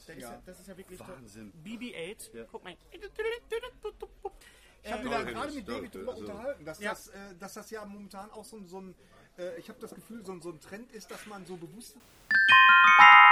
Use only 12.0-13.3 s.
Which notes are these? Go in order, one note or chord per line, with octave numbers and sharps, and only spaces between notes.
G6 A6
C6 A6 A#6 D#7 G7
F6
D#6 C#7
G#5 B5 E6 A#6 C7 F7
D#6 C7